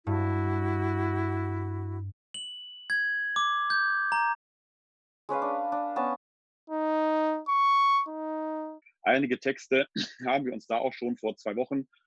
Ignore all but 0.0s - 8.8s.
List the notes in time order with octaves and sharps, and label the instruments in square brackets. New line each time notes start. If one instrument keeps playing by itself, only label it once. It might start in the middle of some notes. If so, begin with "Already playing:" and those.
[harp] G2 [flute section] E4 F#4
[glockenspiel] F#7
G#6
D6
G6
A#5
[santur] G#3 C#4 B4 F5
D4
D4
B3 C#4 A5
[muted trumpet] D#4
C#6
D#4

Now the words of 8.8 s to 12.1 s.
Einige Texte haben wir uns da auch schon vor zwei Wochen